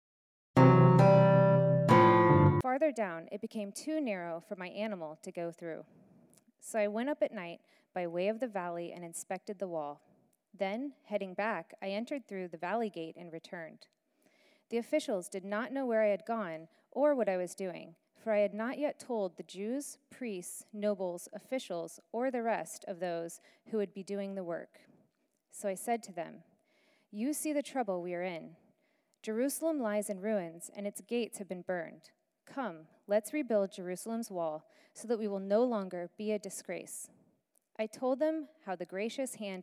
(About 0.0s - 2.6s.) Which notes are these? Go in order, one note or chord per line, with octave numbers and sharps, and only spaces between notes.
C3 E3 F#3 C4
G3
A2 F3
G2 D3